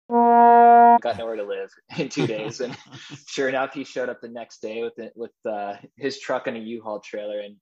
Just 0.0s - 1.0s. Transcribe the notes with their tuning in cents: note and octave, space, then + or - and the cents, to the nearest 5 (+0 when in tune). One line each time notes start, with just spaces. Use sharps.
A#3 +20